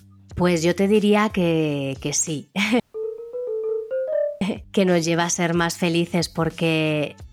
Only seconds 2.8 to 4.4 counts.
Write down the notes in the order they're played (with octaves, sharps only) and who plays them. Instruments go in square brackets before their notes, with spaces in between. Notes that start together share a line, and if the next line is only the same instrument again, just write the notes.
[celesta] A4
A#4
A#4
B4
A4
A4
A#4
C5
D#5
D5